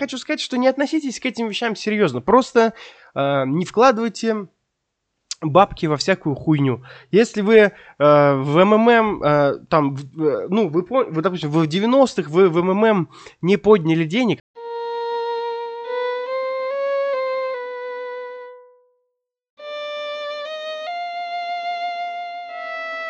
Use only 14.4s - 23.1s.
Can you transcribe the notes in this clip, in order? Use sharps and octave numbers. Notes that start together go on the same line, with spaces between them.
A#4
B4
C5
C#5
C5
B4
D5
D#5
F5
E5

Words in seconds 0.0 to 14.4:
хочу сказать, что не относитесь к этим вещам серьезно. Просто а, не вкладывайте бабки во всякую хуйню. Если вы э, в МММ, э, там, э, ну, вы, вы, допустим, вы в 90-х вы в МММ не подняли денег,